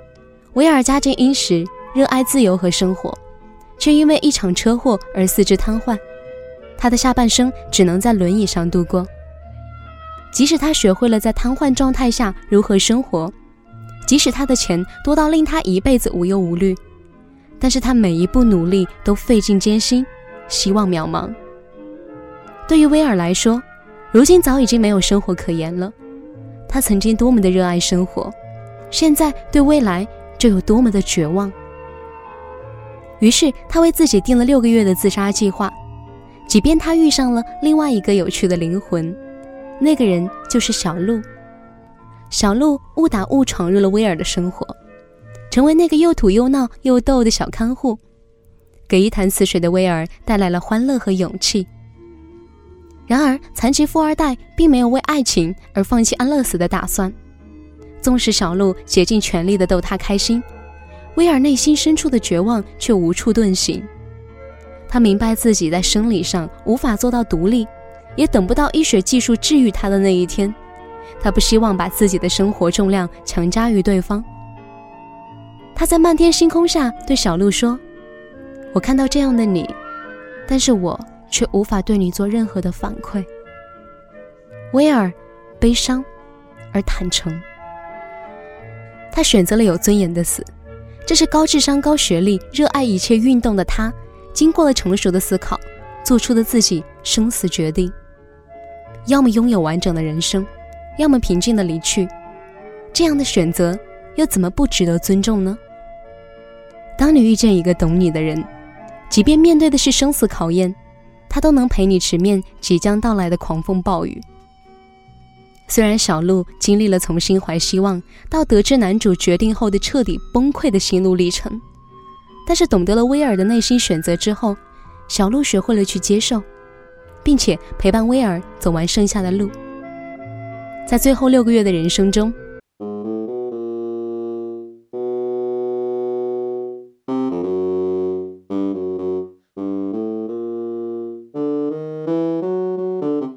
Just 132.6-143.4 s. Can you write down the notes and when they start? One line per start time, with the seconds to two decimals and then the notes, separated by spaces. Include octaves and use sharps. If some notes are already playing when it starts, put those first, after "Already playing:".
132.80 G#2
133.04 A2
133.27 B2
133.51 A#2
134.93 B2
137.08 C3
137.31 F2
137.43 F#2
138.50 G2
138.74 F#2
138.98 F#2
139.57 G2
139.93 A2
140.28 A#2
141.35 D3
141.70 D#3
142.07 E3
142.42 F#3
142.78 F#3
143.01 D3
143.21 C3